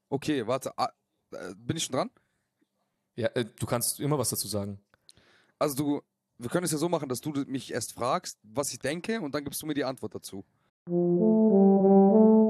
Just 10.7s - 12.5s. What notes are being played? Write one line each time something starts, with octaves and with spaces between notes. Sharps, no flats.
F3
A3
G3
G3
A3